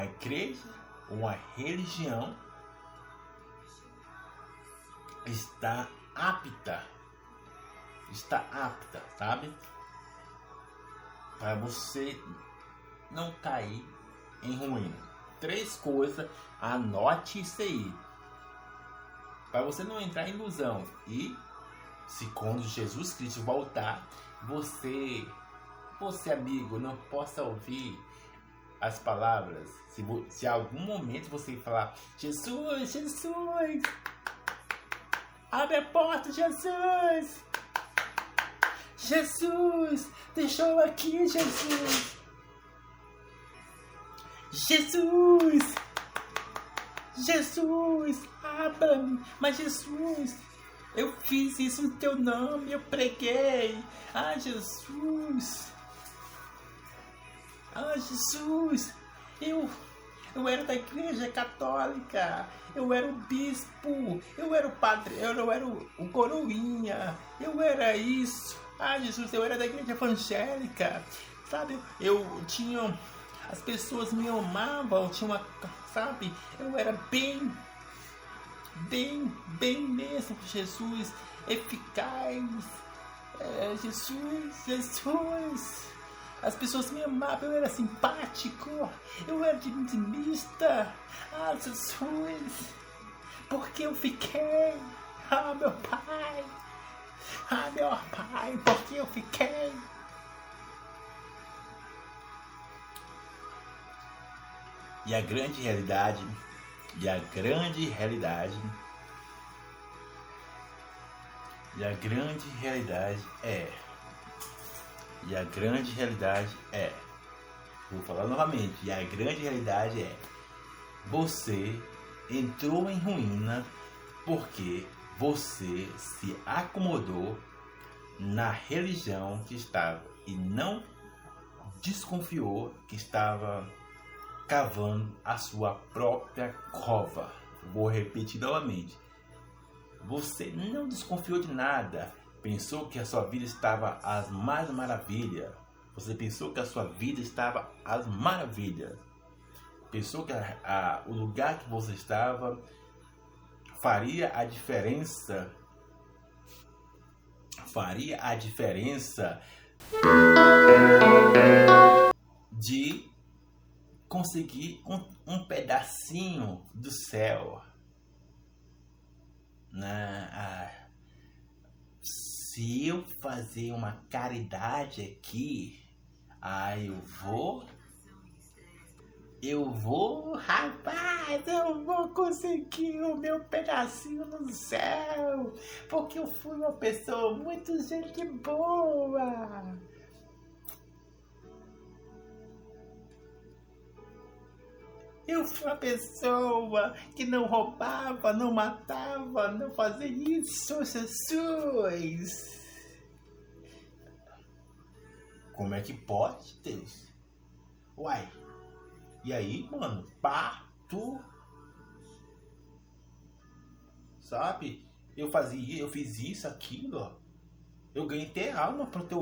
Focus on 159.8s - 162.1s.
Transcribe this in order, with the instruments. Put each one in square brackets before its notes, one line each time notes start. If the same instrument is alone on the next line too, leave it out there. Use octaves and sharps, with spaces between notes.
[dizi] A4
[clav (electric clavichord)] E2 [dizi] B4
[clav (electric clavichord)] E4
B2
A3
[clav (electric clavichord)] B2 [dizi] C5 D5
[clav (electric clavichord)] F#4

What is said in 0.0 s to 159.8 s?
igreja, uma religião está apta, está apta, sabe? Para você não cair em ruína. Três coisas, anote isso aí. Para você não entrar em ilusão. E se quando Jesus Cristo voltar, você, você amigo, não possa ouvir as palavras. Se, se algum momento você falar, Jesus, Jesus, abre a porta, Jesus, Jesus, deixou aqui, Jesus, Jesus, Jesus, abra-me, mas Jesus, eu fiz isso no teu nome, eu preguei. Ah, Jesus. Ah, Jesus. Eu, eu era da igreja católica. Eu era o bispo. Eu era o padre. Eu era o, o coroinha. Eu era isso. Ah, Jesus, eu era da igreja evangélica. Sabe, eu tinha. As pessoas me amavam. Tinha uma. Sabe, eu era bem bem, bem mesmo, Jesus, eficaz. É, Jesus, Jesus. As pessoas me amavam, eu era simpático, eu era intimista. Ah, Jesus, porque eu fiquei? Ah, meu pai, ah, meu pai, porque eu fiquei? E a grande realidade e a grande realidade. E a grande realidade é. E a grande realidade é. Vou falar novamente. E a grande realidade é. Você entrou em ruína porque você se acomodou na religião que estava e não desconfiou que estava cavando a sua própria cova. Vou repetir novamente. Você não desconfiou de nada. Pensou que a sua vida estava às mais maravilhas. Você pensou que a sua vida estava às maravilhas. Pensou que a, a, o lugar que você estava faria a diferença. Faria a diferença